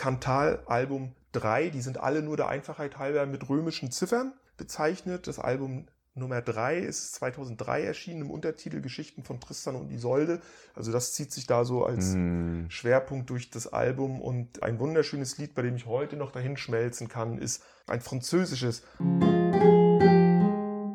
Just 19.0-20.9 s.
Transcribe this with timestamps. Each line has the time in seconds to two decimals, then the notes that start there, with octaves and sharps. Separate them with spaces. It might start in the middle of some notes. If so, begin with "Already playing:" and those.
Already playing: C#3 F3
19.21 G#3 F4
19.53 G4
19.60 F3 G#4
19.99 F3 G4
20.40 G#3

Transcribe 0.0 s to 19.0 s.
Kantal-Album 3, die sind alle nur der Einfachheit halber mit römischen Ziffern bezeichnet. Das Album Nummer 3 ist 2003 erschienen im Untertitel Geschichten von Tristan und Isolde. Also das zieht sich da so als Hm. Schwerpunkt durch das Album und ein wunderschönes Lied, bei dem ich heute noch dahin schmelzen kann, ist ein französisches